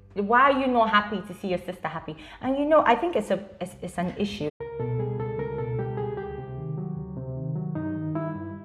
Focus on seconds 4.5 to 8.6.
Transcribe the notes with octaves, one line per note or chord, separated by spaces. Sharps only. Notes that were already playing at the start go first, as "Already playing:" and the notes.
C#2 A#4
B2 A4
G3 G#4
C#2 A4
C#2 A#4
B2 A4
G3 G4
C#2 G#4
D2 G4
C3
D#3
F#3
D2
C3
D#3
F#3
G2 D#4
D#3
G3 E4
G2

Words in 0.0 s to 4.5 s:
why are you not happy to see your sister happy? And you know, I think it's a it's, it's an issue.